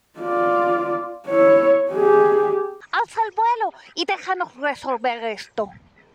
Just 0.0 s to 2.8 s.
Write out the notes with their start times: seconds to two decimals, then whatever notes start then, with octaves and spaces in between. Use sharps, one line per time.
0.19 F4 D5
1.27 E4 C#5
1.92 G4 G#4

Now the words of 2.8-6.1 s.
Alza el vuelo y déjanos resolver esto.